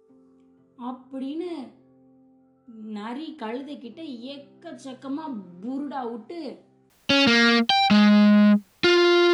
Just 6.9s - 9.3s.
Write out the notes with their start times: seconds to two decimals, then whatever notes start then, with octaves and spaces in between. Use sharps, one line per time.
7.10 C#4
7.27 A#3
7.70 G5
7.91 G#3
8.84 F4